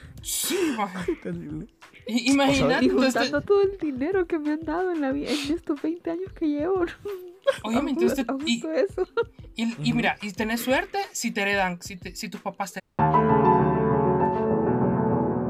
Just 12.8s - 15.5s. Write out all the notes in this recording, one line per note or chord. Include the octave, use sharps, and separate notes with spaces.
D#2 A5
A3 B5
C#3 A5
F#3 A5
D#2
A3
C#3
F#3
F#1 A5
A3
E2
B2
F#1
A3
E2
B2